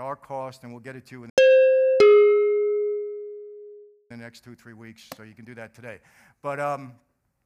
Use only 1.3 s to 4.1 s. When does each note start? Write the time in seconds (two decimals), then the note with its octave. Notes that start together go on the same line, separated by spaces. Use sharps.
1.38 C5
2.00 G#4